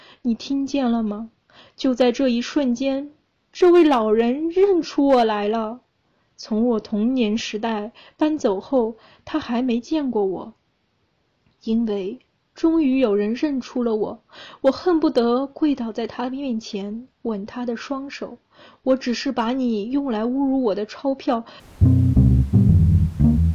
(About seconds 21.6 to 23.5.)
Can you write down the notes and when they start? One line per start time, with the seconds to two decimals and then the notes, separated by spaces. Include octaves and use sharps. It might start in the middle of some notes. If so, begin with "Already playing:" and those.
21.81 F#2 B2 B3 C4
22.16 C#2 B2 G3 C4
22.53 G#2 B2 G3
22.68 F#1 E2 G2 D#3
23.20 D2 A#3
23.37 E2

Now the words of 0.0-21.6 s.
你听见了吗？就在这一瞬间，这位老人认出我来了。从我童年时代搬走后，他还没见过我。因为终于有人认出了我，我恨不得跪倒在他面前，吻他的双手。我只是把你用来侮辱我的钞票，